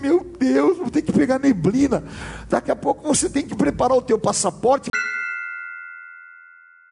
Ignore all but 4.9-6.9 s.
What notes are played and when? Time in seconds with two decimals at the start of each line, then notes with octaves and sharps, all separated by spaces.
4.93 F6 F#6 B6 C7 E7